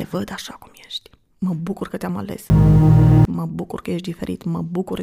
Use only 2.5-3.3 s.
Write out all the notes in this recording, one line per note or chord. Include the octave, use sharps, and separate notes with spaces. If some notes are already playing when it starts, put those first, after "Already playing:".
Already playing: A#1 G#2 D#3
A#1 A#2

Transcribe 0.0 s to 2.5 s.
văd așa cum ești. Mă bucur că te-am ales,